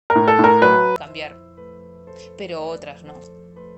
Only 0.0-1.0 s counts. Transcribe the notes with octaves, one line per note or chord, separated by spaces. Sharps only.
A#4
A2
A4
A2
A#4
F#3 B4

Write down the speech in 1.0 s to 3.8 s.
cambiar, pero otras no.